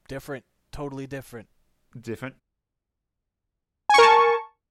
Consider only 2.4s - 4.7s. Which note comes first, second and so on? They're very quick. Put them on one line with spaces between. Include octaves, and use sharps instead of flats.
G#5 C#6 A#4 A5